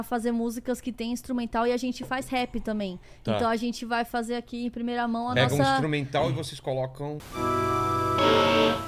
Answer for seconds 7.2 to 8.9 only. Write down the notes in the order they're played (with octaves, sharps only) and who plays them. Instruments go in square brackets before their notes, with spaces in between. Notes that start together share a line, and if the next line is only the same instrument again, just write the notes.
[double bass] G2 E4 [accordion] B2 D6
[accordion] C3 D#4 A4 [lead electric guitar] A#3 C#5